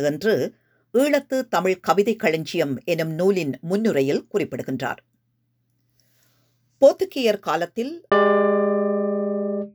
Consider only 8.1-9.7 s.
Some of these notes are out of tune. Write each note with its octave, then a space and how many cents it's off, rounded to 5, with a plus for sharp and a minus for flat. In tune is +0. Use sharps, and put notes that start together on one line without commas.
G#3 -5 G4 +0 D5 +20